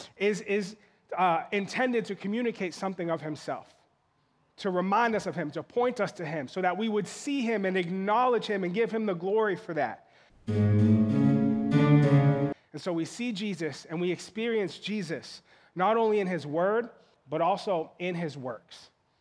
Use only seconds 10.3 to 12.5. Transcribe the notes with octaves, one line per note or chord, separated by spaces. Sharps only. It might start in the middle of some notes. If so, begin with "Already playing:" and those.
G#2 G#3
A2 A3
C#3 C#4
D3 D4
C#3 C#4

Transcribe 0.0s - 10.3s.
is, is uh, intended to communicate something of Himself, to remind us of Him, to point us to Him, so that we would see Him and acknowledge Him and give Him the glory for that.